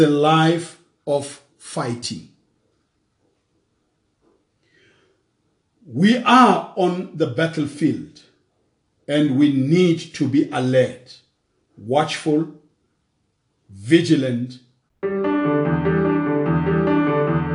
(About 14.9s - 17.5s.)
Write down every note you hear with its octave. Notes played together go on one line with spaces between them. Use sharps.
G3
D4
D3
E2
G3
D4
D3
E2
G3
D4
D3
E2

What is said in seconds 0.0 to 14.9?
a life of fighting. We are on the battlefield and we need to be alert, watchful, vigilant,